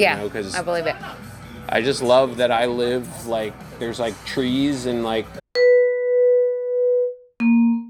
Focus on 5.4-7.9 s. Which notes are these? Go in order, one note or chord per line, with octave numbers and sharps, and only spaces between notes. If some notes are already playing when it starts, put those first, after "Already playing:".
B4
A#3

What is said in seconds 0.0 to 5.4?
Yeah. You know, because I believe it. I just love that I live like there's like trees and like